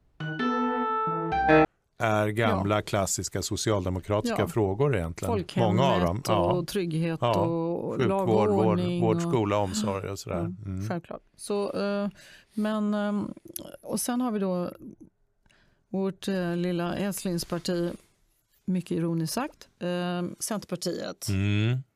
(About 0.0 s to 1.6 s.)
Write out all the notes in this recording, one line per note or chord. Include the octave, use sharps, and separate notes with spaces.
D#3 F#6
B3 A4 A5
E3
C2 G5
D#3 D4 E5